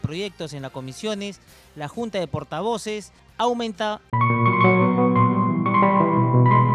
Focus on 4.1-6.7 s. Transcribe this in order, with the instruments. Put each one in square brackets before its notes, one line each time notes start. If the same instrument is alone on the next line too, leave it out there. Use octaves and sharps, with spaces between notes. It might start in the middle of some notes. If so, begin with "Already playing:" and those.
[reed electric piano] A#2 B5
C#6
A#2
F#3 C#6
C6
F#3 C#6
B3
B3
A#2 C6
G3
E3
G3 C#6
C6
G3 B5
E3
B2
B2
B5
G#3 C6